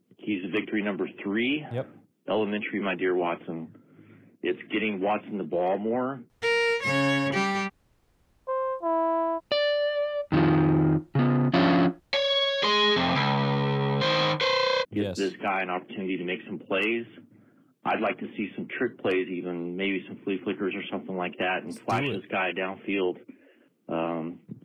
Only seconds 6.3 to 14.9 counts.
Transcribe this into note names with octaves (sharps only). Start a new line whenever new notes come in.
A#4
C#3 C#5
G3 G4
C5
E4
D5
F2 D#3 F3
C#3 B3
F3 C#4 D4 F4 C#5 E5
C#5
G#4 C6
F2 C3
C#2
D#3 C5
B4 C5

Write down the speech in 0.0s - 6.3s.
Keys to victory number three. Yep. Elementary, my dear Watson. It's getting Watson the ball more.